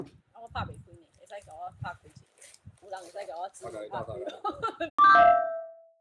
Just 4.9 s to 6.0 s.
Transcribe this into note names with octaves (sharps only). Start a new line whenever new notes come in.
D6
G6
E6
F5
E5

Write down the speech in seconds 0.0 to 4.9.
啊，我拍袂开呢，会使给我拍开一个。有人会使给我指拍开。